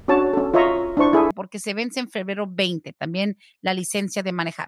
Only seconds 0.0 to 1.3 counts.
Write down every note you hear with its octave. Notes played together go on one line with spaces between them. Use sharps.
C#4 D4 F#4 C#5 A5
C#4 A4
F4 C#5 D#5 E5 A#5 C#6
D4 E4 C5 C#6
E4 G#4 A4 E5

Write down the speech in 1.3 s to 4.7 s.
Porque se vence en febrero 20 también la licencia de manejar.